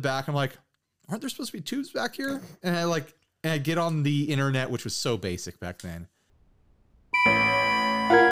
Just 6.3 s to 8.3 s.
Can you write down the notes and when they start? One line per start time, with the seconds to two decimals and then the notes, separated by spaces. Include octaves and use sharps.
7.14 B5 D7
7.26 A1
8.10 F4 A#4 F#5 G#6